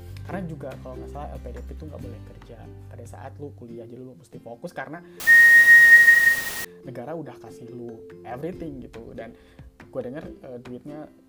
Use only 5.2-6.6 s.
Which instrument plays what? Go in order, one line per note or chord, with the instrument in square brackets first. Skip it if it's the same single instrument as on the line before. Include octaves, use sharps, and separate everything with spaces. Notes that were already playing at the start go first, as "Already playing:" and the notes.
[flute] A#6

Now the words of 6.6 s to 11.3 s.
negara udah kasih lu everything gitu. Dan gue denger uh, duitnya